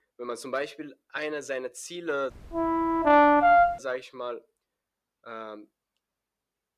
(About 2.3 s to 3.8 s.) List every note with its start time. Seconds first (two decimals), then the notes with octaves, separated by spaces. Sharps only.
2.53 E4
3.05 D4
3.41 F5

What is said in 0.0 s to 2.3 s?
wenn man zum Beispiel eine seiner Ziele,